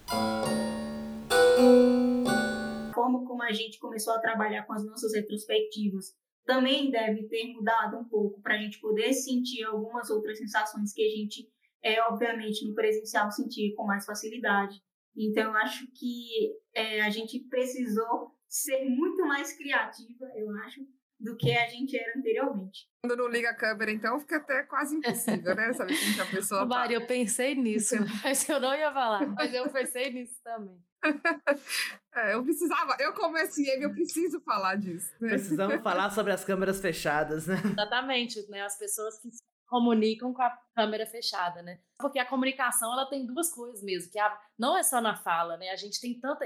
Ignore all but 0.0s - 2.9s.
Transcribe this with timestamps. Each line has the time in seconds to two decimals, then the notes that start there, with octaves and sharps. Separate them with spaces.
0.08 A2 F5 B5
0.43 D2 A#5
1.30 E4 F4 G4 A#4 B4 F#5
1.57 B3 C4
2.26 D2 G4 F#5